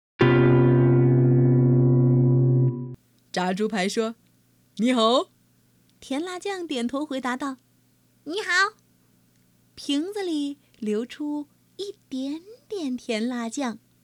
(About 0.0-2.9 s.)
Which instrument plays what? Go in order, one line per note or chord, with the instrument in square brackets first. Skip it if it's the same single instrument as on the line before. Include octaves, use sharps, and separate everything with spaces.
[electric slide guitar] C3 B3 C#4 F4 G4